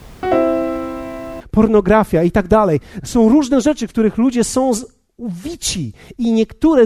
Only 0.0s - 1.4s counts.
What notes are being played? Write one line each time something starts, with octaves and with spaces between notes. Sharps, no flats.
F#4
C4 E4